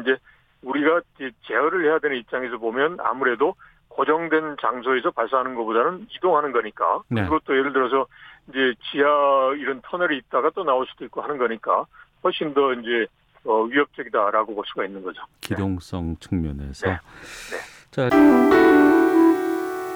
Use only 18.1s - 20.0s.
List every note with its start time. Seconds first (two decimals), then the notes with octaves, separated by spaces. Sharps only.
18.11 D4 E4 G4
18.31 B3
18.46 D4
18.51 E4 F#4 A4
18.71 D4
18.91 E4
19.12 E4